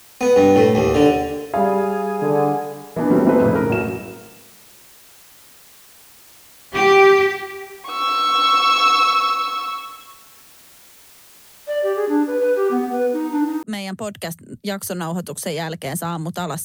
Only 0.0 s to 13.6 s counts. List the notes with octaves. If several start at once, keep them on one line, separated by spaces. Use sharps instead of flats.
B3
G2
A2
D#2
D3
G3 G#4 F5
D3
E3 B3 D4
E3 F#3 G3 A3 C4 C#4
E3 A3 C4 D#4 B4
F2 A2 C#3
A#4
A1 F#3 E7
G4
C#6 E6
D5
G4
G#4
D4
B4
B4
G4
B3
B4
D#4
D4
D#4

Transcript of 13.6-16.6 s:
meidän podcast-jakson nauhoituksen jälkeen sä ammut alas